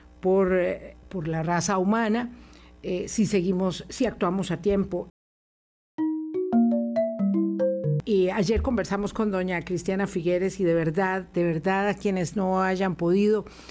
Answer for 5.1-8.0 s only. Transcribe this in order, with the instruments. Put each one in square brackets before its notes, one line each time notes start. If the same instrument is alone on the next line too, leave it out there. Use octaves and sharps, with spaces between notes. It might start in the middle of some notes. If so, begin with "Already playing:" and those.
[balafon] D#4
F#4
A#3
D5
E5
G3
E4
C5
D3